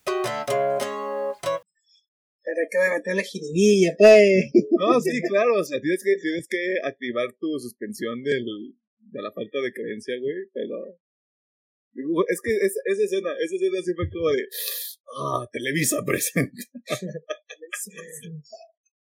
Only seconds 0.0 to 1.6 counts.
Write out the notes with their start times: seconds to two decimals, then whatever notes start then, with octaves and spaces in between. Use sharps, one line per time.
0.07 F#4 G4 D#5
0.24 D3 A3 E5
0.48 C#3 G#3
0.80 G#3 C#4 C#5
1.43 E3 C#5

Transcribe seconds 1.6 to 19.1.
Pero hay que meterle jiribilla, pues. No, sí, claro, o sea, tienes que, tienes que activar tu suspensión del, de la falta de creencia, güey, pero... Es que es- esa escena, esa escena sí fue como de... Ah, Televisa presenta.